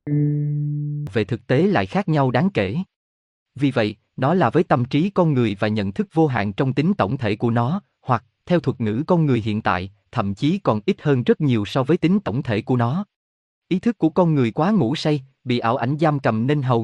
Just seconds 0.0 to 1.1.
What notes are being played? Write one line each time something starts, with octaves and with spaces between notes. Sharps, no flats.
D3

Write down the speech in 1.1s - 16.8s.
về thực tế lại khác nhau đáng kể. Vì vậy, nó là với tâm trí con người và nhận thức vô hạn trong tính tổng thể của nó, hoặc, theo thuật ngữ con người hiện tại, thậm chí còn ít hơn rất nhiều so với tính tổng thể của nó. Ý thức của con người quá ngủ say, bị ảo ảnh giam cầm nên hầu